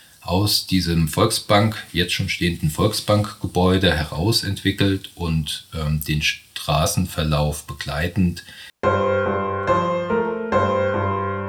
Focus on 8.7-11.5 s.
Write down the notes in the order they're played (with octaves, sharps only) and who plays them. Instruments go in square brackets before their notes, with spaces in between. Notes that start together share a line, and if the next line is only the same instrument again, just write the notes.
[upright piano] G2 C5
G2
F3 C5
A3 A#4
G2 C5
G2